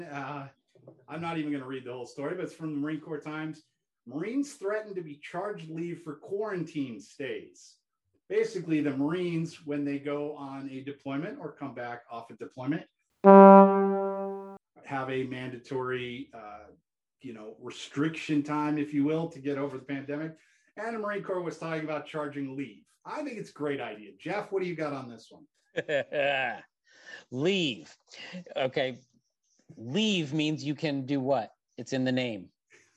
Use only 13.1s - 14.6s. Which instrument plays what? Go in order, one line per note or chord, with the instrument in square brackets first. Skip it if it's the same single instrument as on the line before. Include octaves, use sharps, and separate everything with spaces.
[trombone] G3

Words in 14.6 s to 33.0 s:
have a mandatory, uh, you know, restriction time, if you will, to get over the pandemic. And the Marine Corps was talking about charging leave. I think it's a great idea. Jeff, what do you got on this one? leave okay leave means you can do what it's in the name